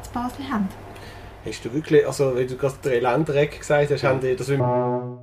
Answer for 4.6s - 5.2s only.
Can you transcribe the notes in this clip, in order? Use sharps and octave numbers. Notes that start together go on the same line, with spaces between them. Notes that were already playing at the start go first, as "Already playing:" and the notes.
Already playing: B2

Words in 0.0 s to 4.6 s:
in Basel haben. Hast du wirklich, also wenn du gerade drei Ländereck gesagt hast, haben die, das würde